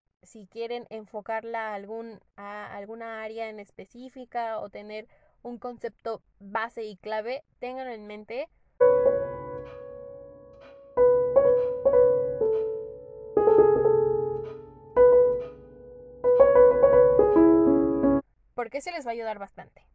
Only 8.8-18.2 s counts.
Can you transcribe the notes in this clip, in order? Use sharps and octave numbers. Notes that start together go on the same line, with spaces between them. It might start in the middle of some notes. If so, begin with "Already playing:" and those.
Already playing: B4 C#5
C#5
B4
C#5
B4
C#5
B4
A4
G#4
A4
G#4
G#4
A4
B4
B4
B4
C#5
B4
B4
C#5
B4
G#4
E4
C#4
C#4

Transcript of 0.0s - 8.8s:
si quieren enfocarla a, algún, a alguna área en específica o tener un concepto base y clave, tengan en mente